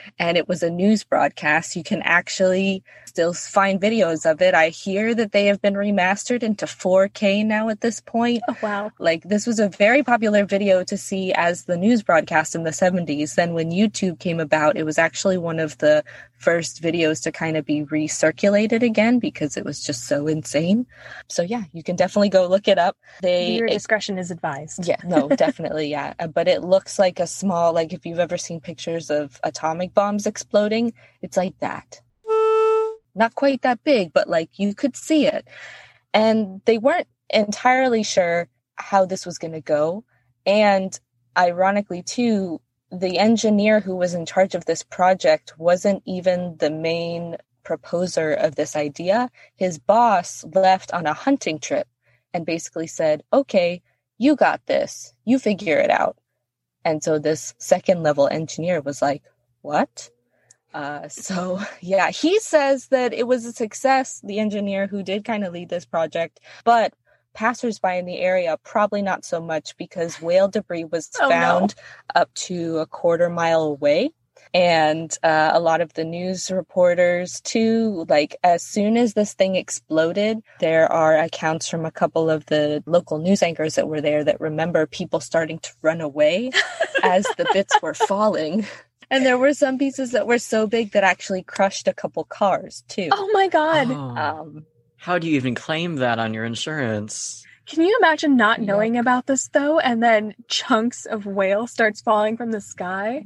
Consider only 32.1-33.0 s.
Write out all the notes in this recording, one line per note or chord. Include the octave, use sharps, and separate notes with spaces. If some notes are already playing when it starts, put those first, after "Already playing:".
A4